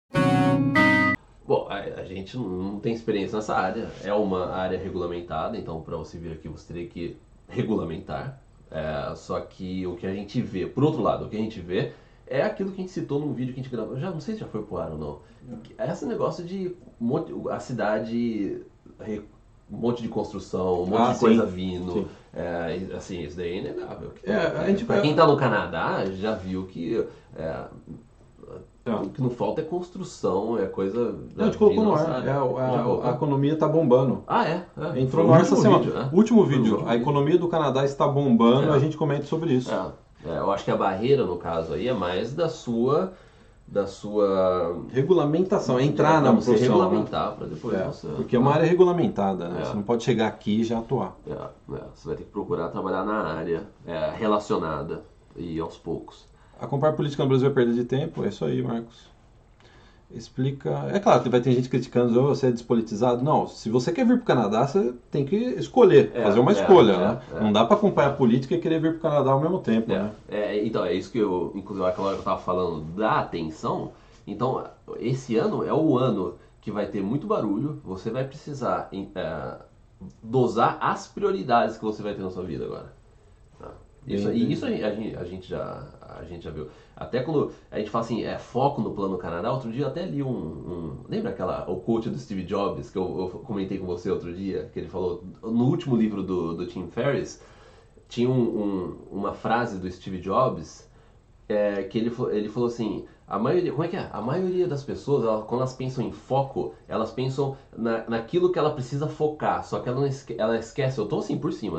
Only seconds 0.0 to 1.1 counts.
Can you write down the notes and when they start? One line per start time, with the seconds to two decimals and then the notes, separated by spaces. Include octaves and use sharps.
0.15 C2 B2 D#3 F#3 C4 C#4
0.76 G2 G3 C4 D#4 B6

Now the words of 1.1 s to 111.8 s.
Bom, a, a gente não- tem experiência nessa área. É uma área regulamentada, então para você vir aqui você teria que regulamentar. É, só que o que a gente vê, por outro lado, o que a gente vê é aquilo que a gente citou num vídeo que a gente gravou. Já não sei se já foi pro ar ou não. É Esse negócio de a cidade, um monte de construção, um monte Ah, de coisa sim. vindo. Sim. É, assim, isso daí é inegável. É, gente pra quem tá no Canadá já viu que é, É. o que não falta é construção, é coisa. Não, a gente colocou no ar, é, a, a colocou? economia está bombando. Ah, é? é. Entrou Foi no ar essa último semana. vídeo, né? Último Foi o vídeo, último a economia do Canadá está bombando, É. a gente comenta sobre isso. É, é, eu acho que a barreira, no caso aí, é mais da sua. Da sua. Regulamentação, é entrar na profissão. né? regulamentar para depois É, você. porque é uma área regulamentada, né? É. Você não pode chegar aqui e já atuar. É, é, você vai ter que procurar trabalhar na área é, relacionada e aos poucos. A comprar política no Brasil é perda de tempo, é isso aí, Marcos. Explica. É claro que vai ter gente criticando, "Oh, você é despolitizado. Não, se você quer vir para o Canadá, você tem que escolher, É, fazer uma é, escolha, é, né? é. Não dá para acompanhar a política e querer vir para o Canadá ao mesmo tempo, É, né? é, então, é isso que eu, inclusive, aquela hora que eu tava falando da atenção. Então, esse ano é o ano que vai ter muito barulho, você vai precisar dosar as prioridades que você vai ter na sua vida agora. Tá? Isso, e isso a gente- a gente já, a gente já viu. Até quando a gente fala assim, é foco no plano Canadá, outro dia eu até li um, um- Lembra aquela, o coach do Steve Jobs que eu, eu comentei com você outro dia? Que ele falou, no último livro do, do Tim Ferriss, tinha um- um- uma frase do Steve Jobs é, que ele, ele falou assim, a maioria, como é que é? A maioria das pessoas, ela- quando elas pensam em foco, elas pensam na, naquilo que ela precisa focar, só que ela, não esque, ela esquece, eu tô assim por cima,